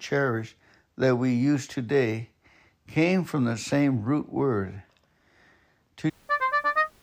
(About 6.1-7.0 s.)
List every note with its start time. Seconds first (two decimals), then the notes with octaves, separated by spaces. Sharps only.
6.30 D5
6.41 C5
6.52 D5
6.65 D5
6.76 D#5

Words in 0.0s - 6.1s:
cherish that we use today came from the same root word to